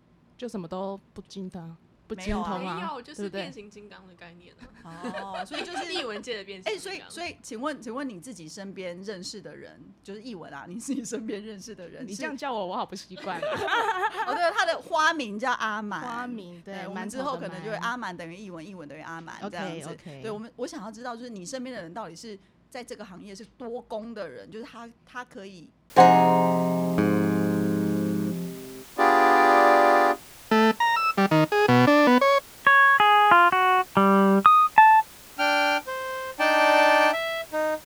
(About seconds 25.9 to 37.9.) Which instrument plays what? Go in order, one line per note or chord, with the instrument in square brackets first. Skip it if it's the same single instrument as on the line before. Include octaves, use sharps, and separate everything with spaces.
[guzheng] C3 G#3 D#4 [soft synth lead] F3 [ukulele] G#4 C5 F#5
[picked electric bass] G#2
[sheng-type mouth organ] B3 D4 F4 G4 G#4 D5
[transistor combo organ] A3
A#5
E6
G3
D#3
G#4
B2
D4
B3
C#5
[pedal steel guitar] C#5
G#4
F4
F#4
G3
D#6
A5
[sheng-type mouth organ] D4 G5 F6
C5
D4 D#4 D5 G5 A5
E5
D#4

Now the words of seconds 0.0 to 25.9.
就什么都不精通，不没有啊精通啊，没有，就是变形金刚的概念啊。哦， 所以就是译文界的变形哎、金刚。所以所以，请问，请问你自己身边认识的人，就是译文啊，你自己身边认识的人，你这样叫我，我好不习惯。哦，对，他的花名叫阿满，花名对我们之后可能就会阿满等于译文，译文等于阿满这样子。对我们，我想要知道，就是你身边的人到底是在这个行业是多工的人，就是他他可以